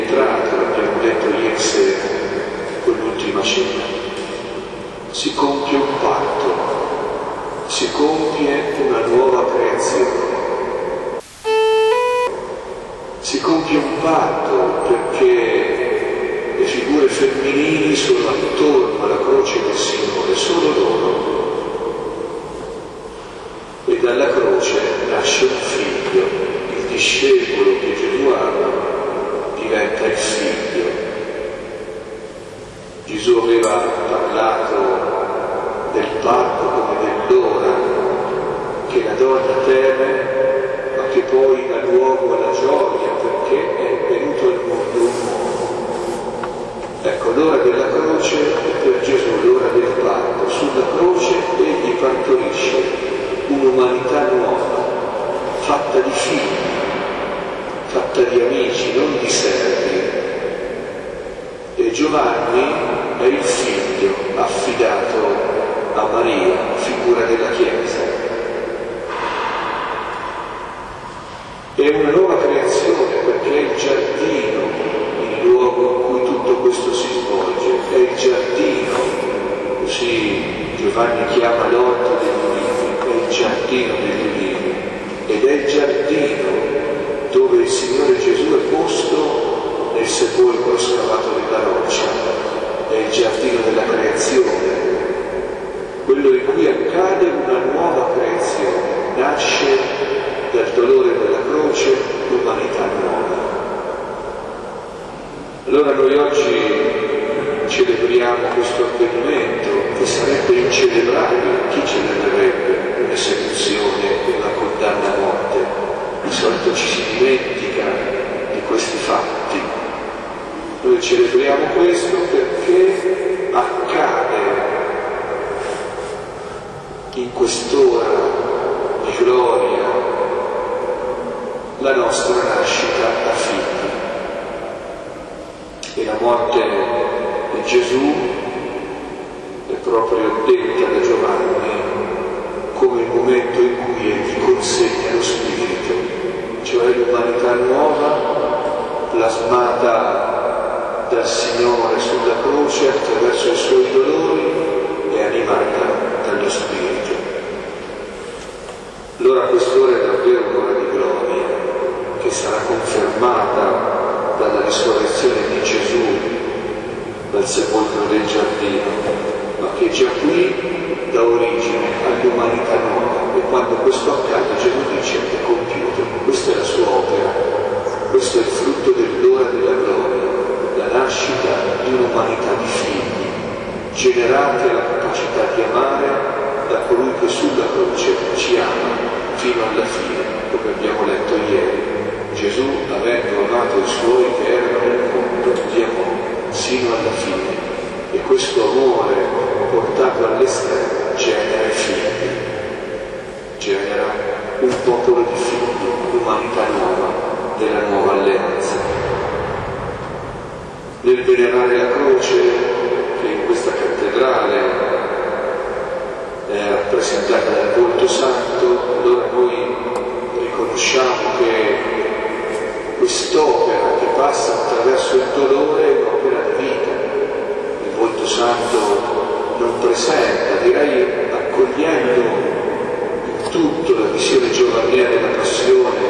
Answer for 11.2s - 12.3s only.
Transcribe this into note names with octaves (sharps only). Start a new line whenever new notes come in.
A4
B4